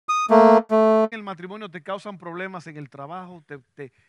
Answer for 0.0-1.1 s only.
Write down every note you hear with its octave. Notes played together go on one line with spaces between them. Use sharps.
D#6
A3 A#3
A3